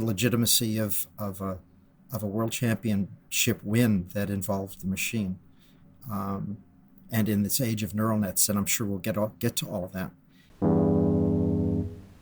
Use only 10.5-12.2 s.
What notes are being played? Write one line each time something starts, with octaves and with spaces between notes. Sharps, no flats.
E2 G2